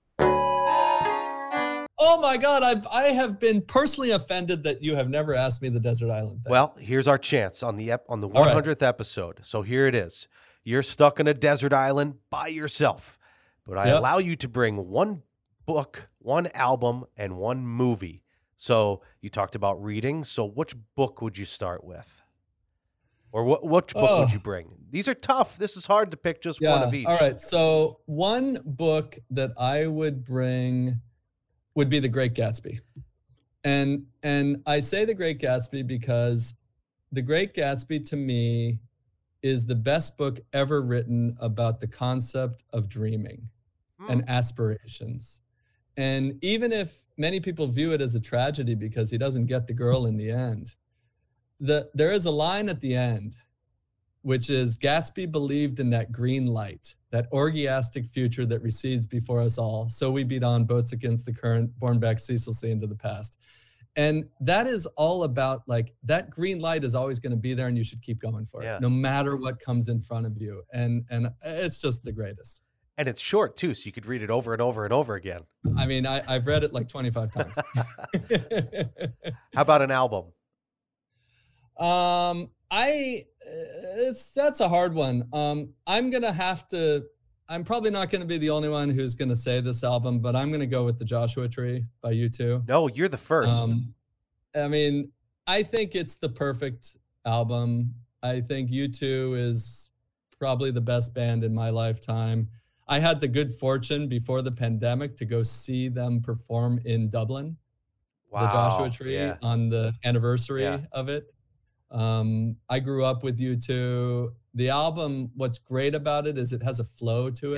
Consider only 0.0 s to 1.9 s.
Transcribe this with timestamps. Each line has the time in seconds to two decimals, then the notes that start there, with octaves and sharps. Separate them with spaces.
0.19 D2 F#3 C#5 G#5 B5
0.66 D#4 F4 A5
1.05 C#4 G#4
1.51 B3 D4 F#5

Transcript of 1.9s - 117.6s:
Oh my God, I've I have been personally offended that you have never asked me the desert island thing. Well, here's our chance on the ep- on the 100th right. episode. So here it is. You're stuck in a desert island by yourself, but I yep. allow you to bring one book, one album, and one movie. So you talked about reading. So which book would you start with? Or what which book oh. would you bring? These are tough. This is hard to pick just yeah. one of each. All right. So one book that I would bring would be The Great Gatsby. And and I say The Great Gatsby because The Great Gatsby to me is the best book ever written about the concept of dreaming mm. and aspirations. And even if many people view it as a tragedy because he doesn't get the girl in the end, the there is a line at the end which is Gatsby believed in that green light, that orgiastic future that recedes before us all. So we beat on boats against the current, borne back ceaselessly into the past. And that is all about like that green light is always going to be there and you should keep going for yeah. it, no matter what comes in front of you. And and it's just the greatest. And it's short too, so you could read it over and over and over again. I mean, I, I've read it like 25 times. How about an album? Um, I it's that's a hard one. Um, I'm gonna have to. I'm probably not to be the only one who's to say this album, but I'm to go with the Joshua Tree by U2. No, you're the first. Um, I mean, I think it's the perfect album. I think U2 is probably the best band in my lifetime. I had the good fortune before the pandemic to go see them perform in Dublin, Wow. the Joshua Tree, Yeah. on the anniversary Yeah. of it. Um, I grew up with U2. The album, what's great about it is it has a flow to it.